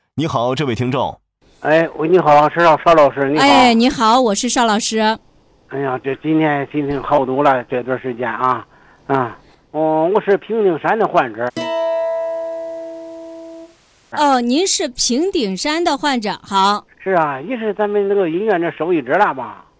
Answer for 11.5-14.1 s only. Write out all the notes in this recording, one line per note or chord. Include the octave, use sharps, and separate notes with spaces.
E4 A#4